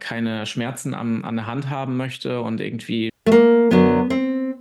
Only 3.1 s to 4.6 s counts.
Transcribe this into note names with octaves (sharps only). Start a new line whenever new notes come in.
A3
A#3
F#2 D3 F#3 B3
C4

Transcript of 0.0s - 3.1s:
keine Schmerzen am, an der Hand haben möchte und irgendwie